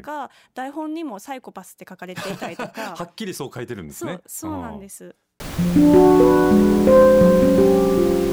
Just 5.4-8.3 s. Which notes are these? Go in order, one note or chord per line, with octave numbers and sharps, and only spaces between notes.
F3
D4
F#4
B4
G#3
C5
F#3
C#4
G4
F4